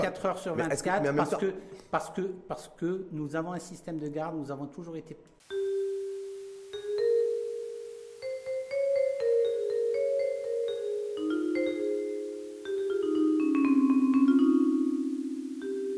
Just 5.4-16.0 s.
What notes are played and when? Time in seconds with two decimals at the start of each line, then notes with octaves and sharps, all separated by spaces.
5.50 G4
6.73 G#4
6.98 A#4
8.22 C5
8.46 C5
8.71 C#5
8.96 C5
9.20 A#4
9.45 G#4
9.70 A#4
9.94 C#5
10.19 C5
10.44 A#4
10.68 G#4
11.17 D#4
11.30 F4
11.55 C5
11.67 G#4
12.65 G4
12.78 G#4
12.90 F4
13.03 D#4
13.15 D#4
13.40 C#4
13.55 C#4
13.65 C4
13.90 C4
14.14 C#4
14.28 F4
14.39 D#4
15.62 G4